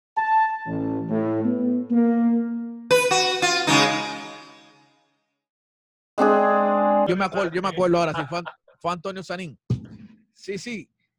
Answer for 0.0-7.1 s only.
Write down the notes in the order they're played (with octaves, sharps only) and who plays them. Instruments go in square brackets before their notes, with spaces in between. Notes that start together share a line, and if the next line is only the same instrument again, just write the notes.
[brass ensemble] A5
A1
A2
B3
A#3
[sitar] B4
F#4
F4
C#3 G#3 D#4
[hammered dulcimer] G#3 C4 D4 G#4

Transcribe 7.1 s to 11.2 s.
Yo me acuerdo, yo me acuerdo ahora, sí, fue, fue Antonio Sanín. Sí, sí.